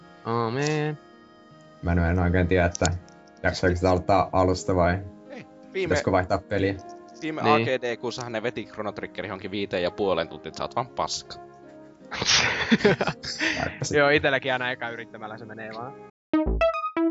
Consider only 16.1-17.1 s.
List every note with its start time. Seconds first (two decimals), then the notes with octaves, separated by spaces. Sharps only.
16.33 D#4
16.46 A1
16.61 E5
16.74 D#6
16.97 E4